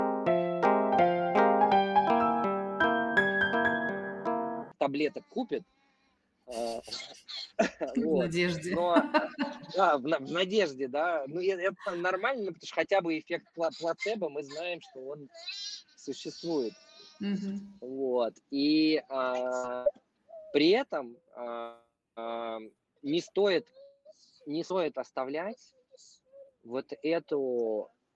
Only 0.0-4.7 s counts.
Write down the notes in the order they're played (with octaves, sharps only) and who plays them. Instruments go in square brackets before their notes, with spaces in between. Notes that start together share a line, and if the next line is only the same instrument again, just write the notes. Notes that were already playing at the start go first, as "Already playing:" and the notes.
Already playing: [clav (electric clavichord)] G#3 C4 G4 A#4
[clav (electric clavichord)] F3 [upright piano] E5
[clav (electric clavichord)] G#3 C4 G4 A#4
[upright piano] G5
[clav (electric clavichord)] F3 [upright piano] F5
[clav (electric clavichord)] G#3 C4 G4 A#4
[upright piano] G#5
[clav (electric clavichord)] G3 [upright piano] G5
[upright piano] G#5
[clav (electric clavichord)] A#3 E4
[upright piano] E6
[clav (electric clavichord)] G3
[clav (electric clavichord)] A#3 E4 [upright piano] G6
[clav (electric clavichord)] G3 [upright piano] G#6
[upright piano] G6
[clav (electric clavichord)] A#3 E4
[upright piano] G#6
[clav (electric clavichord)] G3
A#3 E4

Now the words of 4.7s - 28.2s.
таблеток купит. Э, в надежде. Да, в, в надежде, да. Ну, это нормально, потому что хотя бы эффект плацебо мы знаем, что он существует. Вот. И а, при этом а, а, не стоит не стоит оставлять вот эту